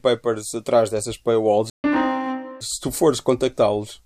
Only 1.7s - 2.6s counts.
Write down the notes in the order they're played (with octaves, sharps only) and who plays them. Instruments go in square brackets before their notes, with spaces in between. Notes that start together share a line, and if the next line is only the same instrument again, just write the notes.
[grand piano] D4
[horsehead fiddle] C4 [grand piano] D#4